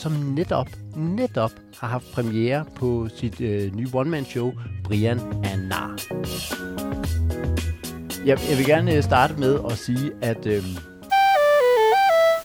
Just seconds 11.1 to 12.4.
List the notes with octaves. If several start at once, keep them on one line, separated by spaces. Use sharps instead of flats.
G5
D5
B4
A4
G5
E5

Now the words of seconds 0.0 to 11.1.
som netop, netop har haft premiere på sit øh, nye one-man-show, Brian er nar. Jeg, jeg vil gerne øh, starte med at sige, at, øh,